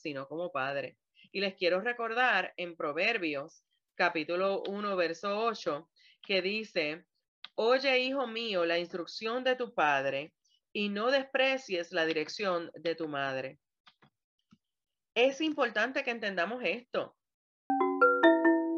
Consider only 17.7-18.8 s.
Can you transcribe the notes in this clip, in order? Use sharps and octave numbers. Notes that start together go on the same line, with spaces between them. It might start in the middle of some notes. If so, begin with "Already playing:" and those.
Already playing: C#4
F#4
B4
E4 E5
E4